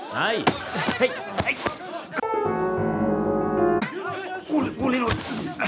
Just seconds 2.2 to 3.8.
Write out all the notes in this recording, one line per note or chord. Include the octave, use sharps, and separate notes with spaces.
A4
G#4
A1 F#4
F#3
A1 F#4
G#2
A1 G#4
F#3 G#4
A1 F#4
F4